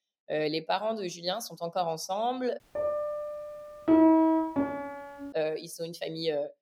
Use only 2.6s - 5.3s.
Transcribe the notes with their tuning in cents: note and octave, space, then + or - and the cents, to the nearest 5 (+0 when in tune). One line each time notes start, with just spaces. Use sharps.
D5 +20
E4 -45
C#4 +35